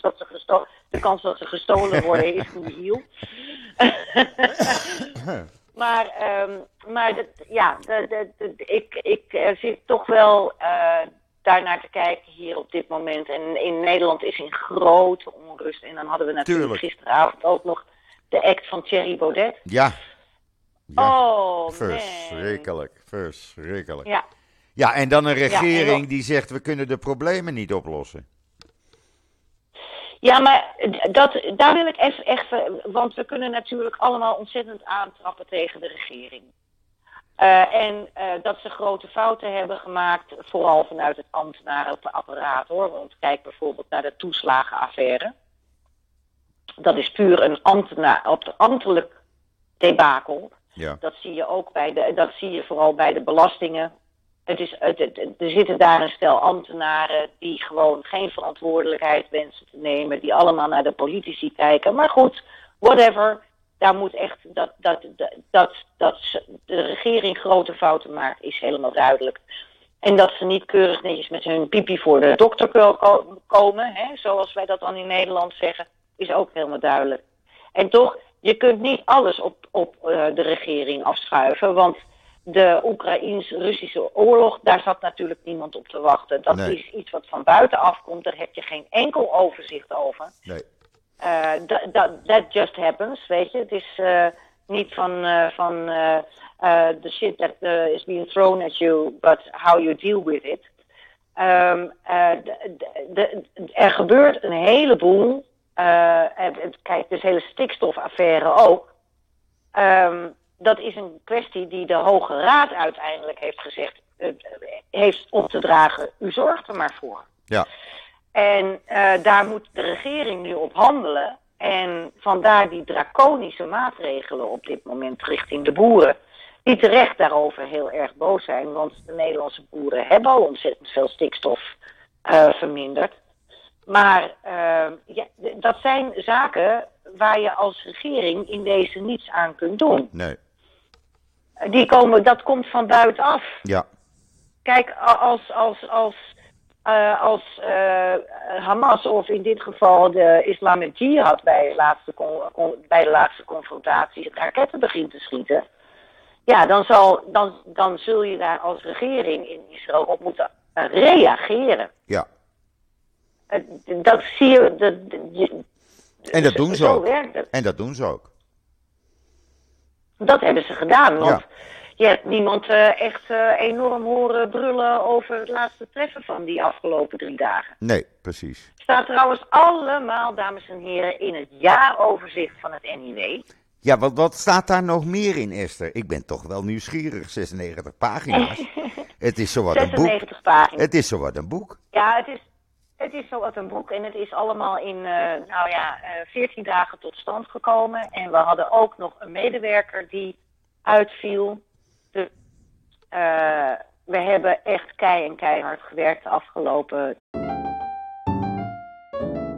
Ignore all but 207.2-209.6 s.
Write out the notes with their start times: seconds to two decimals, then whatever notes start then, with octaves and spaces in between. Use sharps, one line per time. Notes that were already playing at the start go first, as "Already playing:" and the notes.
207.34 D2 C#3 F3 E5
207.43 F5
207.49 G5
207.65 G5
207.80 G5
208.27 A1 G2 D3 G3 C#4 A5
208.42 G5
208.57 F5
209.13 C#5
209.20 D2 C#3 E3 A#3 D5
209.35 E5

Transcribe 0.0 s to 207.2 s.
dat ze de kans dat ze gestolen worden is nihil. Maar, ehm, maar dat, ja, dat, dat, dat- ik, ik eh, zit toch wel eh daarnaar te kijken hier op dit moment. En in Nederland is in grote onrust. En dan hadden we natuurlijk Tuurlijk. gisteravond ook nog de act van Thierry Baudet. Ja. Ja. oh, man. verschrikkelijk. Verschrikkelijk. Ja, Ja, en dan een regering die zegt we kunnen de problemen niet oplossen. Ja, maar dat, daar wil ik even, even, want we kunnen natuurlijk allemaal ontzettend aantrappen tegen de regering. Eh, en eh, dat ze grote fouten hebben gemaakt, vooral vanuit het ambtenarenapparaat hoor. Want kijk bijvoorbeeld naar de toeslagenaffaire. Dat is puur een ambtenaar, ambtelijk debakel. Ja. Dat zie je ook bij de, dat zie je vooral bij de belastingen. Het is, er zitten daar een stel ambtenaren die gewoon geen verantwoordelijkheid wensen te nemen, die allemaal naar de politici kijken. Maar goed, whatever. Daar moet echt dat, dat, dat, dat, de regering grote fouten maakt, is helemaal duidelijk. En dat ze niet keurig netjes met hun pipi voor de dokter ko- ko- komen, hè, zoals wij dat dan in Nederland zeggen, is ook helemaal duidelijk. En toch, je kunt niet alles op, op eh, de regering afschuiven. Want de Oekraïns-Russische oorlog, daar zat natuurlijk niemand op te wachten. Dat Nee. is iets wat van buitenaf komt, daar heb je geen enkel overzicht over. Nee. Eh, that just happens, weet je. Het is eh, niet van, eh, van the shit that is being thrown at you, but how you deal with it. Ehm, eh, er gebeurt een heleboel. Kijk, dus hele stikstofaffaire ook. Ehm, dat is een kwestie die de Hoge Raad uiteindelijk heeft gezegd, eh, heeft op te dragen. U zorgt er maar voor. Ja. En eh, daar moet de regering nu op handelen. En vandaar die draconische maatregelen op dit moment richting de boeren. Die terecht daarover heel erg boos zijn. Want de Nederlandse boeren hebben al ontzettend veel stikstof eh, verminderd. Maar ja, dat zijn zaken waar je als regering in deze niets aan kunt doen. Nee. Die komen, dat komt van buitenaf. Ja. Kijk, als, als, als, eh, als eh, Hamas, of in dit geval de Islamic Jihad bij de laatste, bij de laatste confrontatie raketten begint te schieten. Ja, dan, zal, dan, dan zul je daar als regering in Israël op moeten reageren. Ja. Dat zie je. Dat, je- En dat doen ze ook. En dat doen ze ook. Dat hebben ze gedaan. Want Ja. je hebt niemand eh, echt eh, enorm horen brullen over het laatste treffen van die afgelopen drie dagen. Nee, precies. Staat trouwens allemaal, dames en heren, in het jaaroverzicht van het NIW. Ja, wat, wat staat daar nog meer in, Esther? Ik ben toch wel nieuwsgierig. 96 pagina's. Het is zowat een boek. 96 pagina's. Het is zowat een boek. Ja, het is, het is zo wat een boek en het is allemaal in, eh, nou ja, eh 14 dagen tot stand gekomen. En we hadden ook nog een medewerker die uitviel. Dus, eh, we hebben echt kei en keihard gewerkt de afgelopen